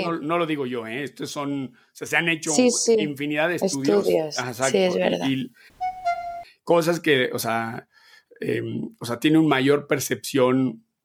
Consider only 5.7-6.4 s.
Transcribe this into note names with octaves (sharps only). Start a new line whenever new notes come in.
F#5
F5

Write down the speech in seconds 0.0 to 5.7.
no, lo digo yo, ¿eh? Estos son, se han hecho infinidad de estudios. sí, es verdad. Y,